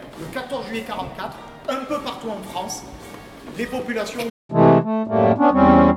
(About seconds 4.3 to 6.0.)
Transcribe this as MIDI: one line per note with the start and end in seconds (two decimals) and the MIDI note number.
4.52 4.78 48
4.52 4.78 52
4.52 4.78 56
4.52 4.78 57
4.83 5.02 57
5.07 5.32 42
5.07 5.32 45
5.07 5.32 55
5.07 5.32 57
5.07 5.32 58
5.38 5.50 59
5.38 5.50 61
5.38 5.50 62
5.52 5.90 40
5.52 5.90 55
5.52 5.90 60
5.52 5.90 61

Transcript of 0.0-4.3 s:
le 14 juillet 44, un peu partout en France, les populations ont